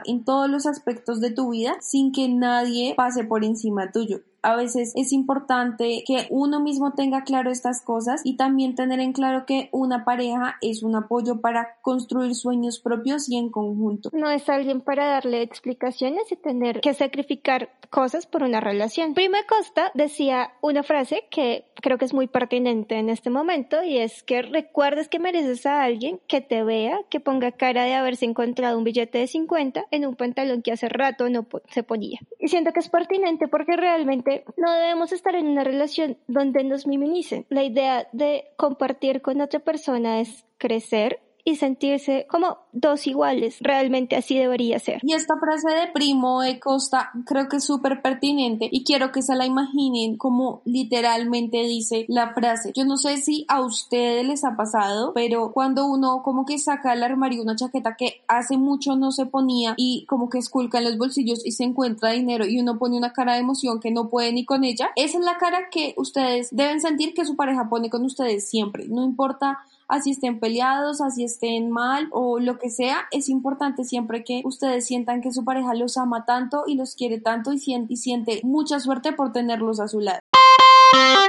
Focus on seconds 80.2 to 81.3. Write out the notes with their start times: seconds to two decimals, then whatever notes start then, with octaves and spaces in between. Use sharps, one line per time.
80.34 C5
80.60 C5
80.93 C4
81.15 G4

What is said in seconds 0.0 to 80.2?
en todos los aspectos de tu vida sin que nadie pase por encima tuyo a veces es importante que uno mismo tenga claro estas cosas y también tener en claro que una pareja es un apoyo para construir sueños propios y en conjunto. No es alguien para darle explicaciones y tener que sacrificar cosas por una relación. Prima Costa decía una frase que creo que es muy pertinente en este momento y es que recuerdes que mereces a alguien que te vea, que ponga cara de haberse encontrado un billete de 50 en un pantalón que hace rato no se ponía. Y siento que es pertinente porque realmente no debemos estar en una relación donde nos minimicen. La idea de compartir con otra persona es crecer y sentirse como dos iguales. Realmente así debería ser. Y esta frase de Primo de Costa creo que es súper pertinente y quiero que se la imaginen como literalmente dice la frase. Yo no sé si a ustedes les ha pasado, pero cuando uno como que saca del armario una chaqueta que hace mucho no se ponía y como que esculca en los bolsillos y se encuentra dinero y uno pone una cara de emoción que no puede ni con ella, esa es la cara que ustedes deben sentir que su pareja pone con ustedes siempre. No importa así estén peleados, así estén mal o lo que sea, es importante siempre que ustedes sientan que su pareja los ama tanto y los quiere tanto y siente, mucha suerte por tenerlos a su lado.